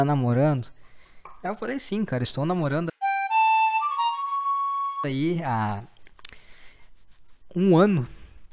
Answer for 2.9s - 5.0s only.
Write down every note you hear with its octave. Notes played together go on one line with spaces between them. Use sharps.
G5
A5
D6
C#6
A#5
C#6
C#6
C#6